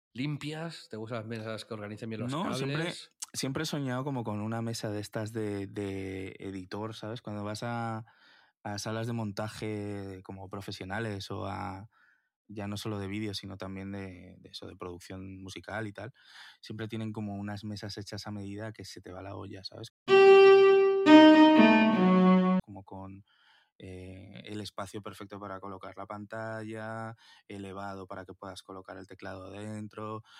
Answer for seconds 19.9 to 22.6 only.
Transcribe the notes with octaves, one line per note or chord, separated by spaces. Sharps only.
G4
D#4
A3
F#3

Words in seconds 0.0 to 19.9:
limpias? ¿Te gustan las mesas que organicen bien los no, Siempre, siempre he soñado como con una mesa de estas de, de editor, ¿sabes? Cuando vas a, a salas de montaje como profesionales o a, ya no solo de vídeo, sino también de, eso, de producción musical y tal, siempre tienen como unas mesas hechas a medida que se te va la olla, ¿sabes?